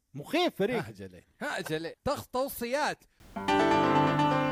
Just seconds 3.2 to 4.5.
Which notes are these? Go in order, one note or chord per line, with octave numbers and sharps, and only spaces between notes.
G2
D4 G4
G1
E4 A4
G1 D4
C4 E4
D3
D4
D3 D4
D4
D3
C4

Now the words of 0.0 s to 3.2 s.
مخيف فريق. هاجلي هاجلي توصيات